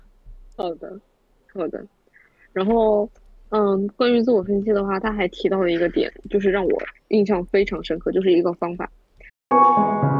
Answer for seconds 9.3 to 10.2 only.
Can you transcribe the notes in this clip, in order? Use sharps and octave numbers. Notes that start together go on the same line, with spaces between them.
B3 G#5 C#6
G#3
C#3